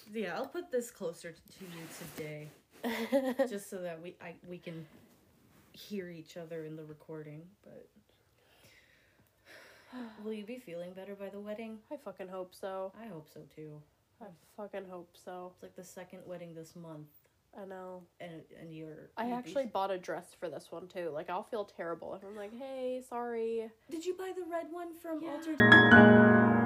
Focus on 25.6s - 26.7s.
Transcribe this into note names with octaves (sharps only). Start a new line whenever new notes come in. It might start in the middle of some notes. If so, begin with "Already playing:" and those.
Already playing: A#2 G#3 G#6 A#6
G#6
A#2 G#3 F#6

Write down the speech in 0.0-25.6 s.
Yeah. I'll put this closer to you today, just so that we I we can hear each other in the recording. But will you be feeling better by the wedding? I fucking hope so. I hope so too. I fucking hope so. It's like the second wedding this month, I know. and and you're. I you'd be- actually bought a dress for this one too. Like I'll feel terrible if I'm like, "Hey, sorry." Did you buy the red one from Yeah. Altered